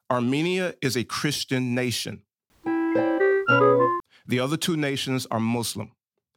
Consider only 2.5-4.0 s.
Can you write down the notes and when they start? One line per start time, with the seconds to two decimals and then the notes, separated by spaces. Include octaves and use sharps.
2.66 E4 G5
2.95 C5 D5 G5
3.20 G4
3.48 B2 C#4 B4 F6
3.61 G#4
3.79 F4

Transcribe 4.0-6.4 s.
The other two nations are Muslim.